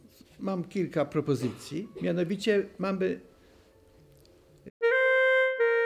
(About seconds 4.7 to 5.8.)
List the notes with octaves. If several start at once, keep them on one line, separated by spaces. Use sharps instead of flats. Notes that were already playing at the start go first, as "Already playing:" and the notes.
A#4
C5
A#4